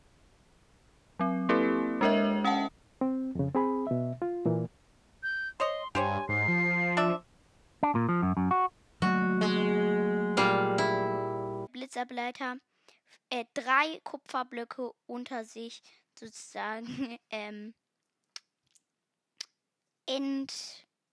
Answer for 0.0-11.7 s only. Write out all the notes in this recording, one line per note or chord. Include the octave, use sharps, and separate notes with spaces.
F#3 C4
A#3 C4 E4 G4 A4 B4
G#3 D4 A#4 C#5 D#5 E5
C#4 F#5 G5 A5
C4
F2 C#3
C4 G#4 B5
B2 E5
F4
A#2 E3 A#3
G6
C5 C#5 D#5 C6
G2 G4 C5 C#5 G#5
G#2 C7
F3
D4 D5 E5
D4
A#2
F3
F#2
F#2
F#4
F#3 A3 A#3 F#4
G#3
A#2 G3 F5
E4